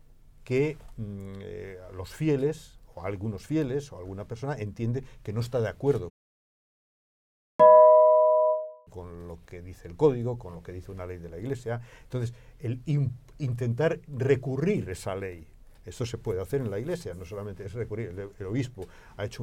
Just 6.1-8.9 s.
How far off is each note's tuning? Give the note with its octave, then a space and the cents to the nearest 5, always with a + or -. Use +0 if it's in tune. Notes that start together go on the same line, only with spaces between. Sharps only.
B4 +0 D#5 +0 B5 +0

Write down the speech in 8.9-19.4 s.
con lo que dice el código, con lo que dice una ley de la Iglesia. Entonces, el intentar recurrir esa ley, esto se puede hacer en la Iglesia, no solamente es recurrir, el, obispo ha hecho